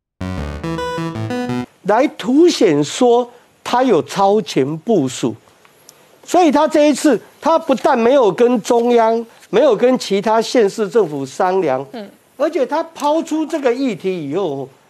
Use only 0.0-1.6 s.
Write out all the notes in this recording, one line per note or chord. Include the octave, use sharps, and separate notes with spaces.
F#2
D2
E3
B4
E3
A2
B3
B2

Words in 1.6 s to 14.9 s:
来凸显说他有超前部署，所以他这一次他不但没有跟中央，没有跟其他县市政府商量，嗯，而且他抛出这个议题以后，